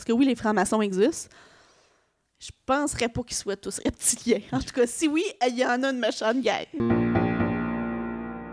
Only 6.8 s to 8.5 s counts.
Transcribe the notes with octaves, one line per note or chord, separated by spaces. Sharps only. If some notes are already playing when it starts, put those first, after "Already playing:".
Already playing: A#2
A#1
A#1
A#1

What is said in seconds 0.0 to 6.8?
que oui, les francs-maçons existent. Je penserais pas qu'ils soient tous reptiliens. En tout cas, si oui, il y en a une méchante gang.